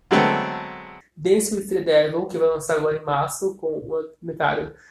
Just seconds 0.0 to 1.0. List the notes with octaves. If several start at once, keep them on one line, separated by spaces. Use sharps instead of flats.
D3 F#3 G#3 A3 B3 C4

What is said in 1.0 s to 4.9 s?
Dance with the Devil, que vai lançar agora em março, com o documentário